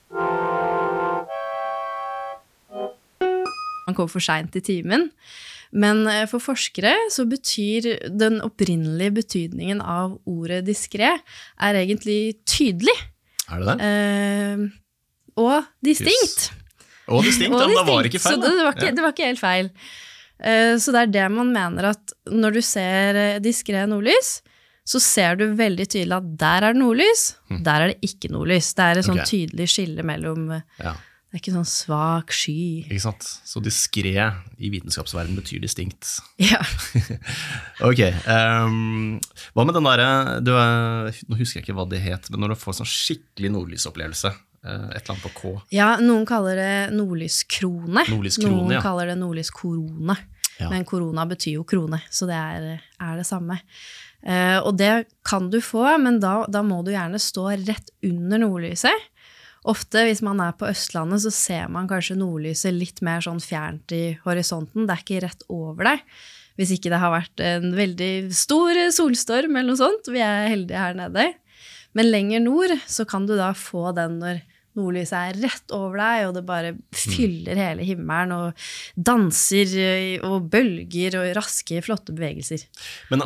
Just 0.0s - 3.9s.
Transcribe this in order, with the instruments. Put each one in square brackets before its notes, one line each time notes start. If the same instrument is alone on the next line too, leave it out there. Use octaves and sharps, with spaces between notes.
[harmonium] E3 F3 F4 G4 A4 A#4
C#5 E5 G5
G3 G#3 B3 D#5
[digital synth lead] F#4
D#6